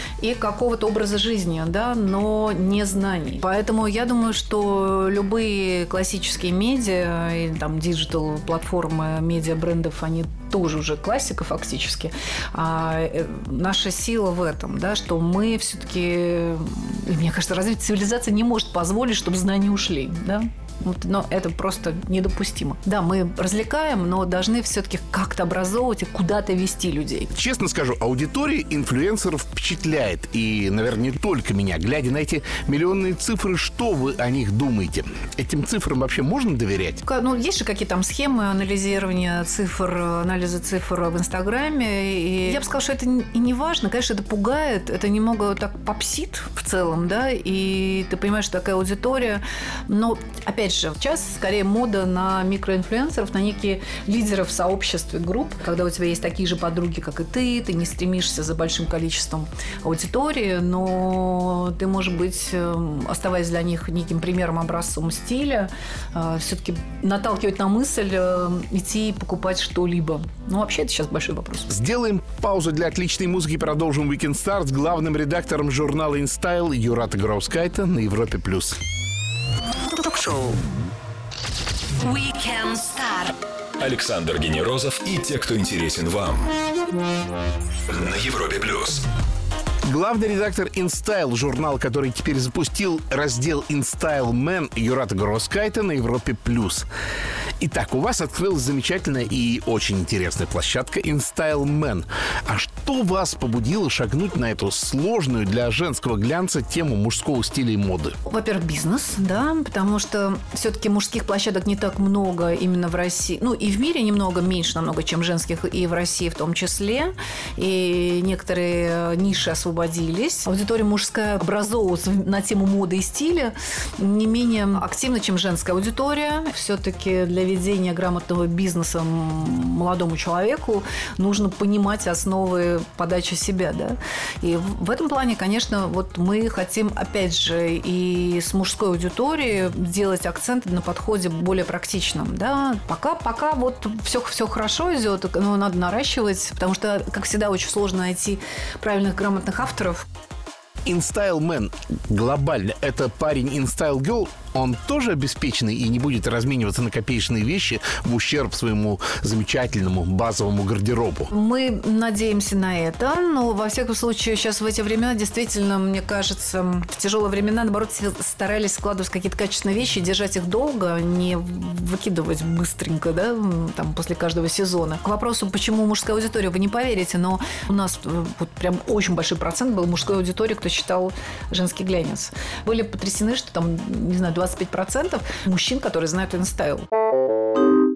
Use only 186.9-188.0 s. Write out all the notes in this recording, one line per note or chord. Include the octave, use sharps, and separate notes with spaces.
A3
C3
A2
C4 D#4 G4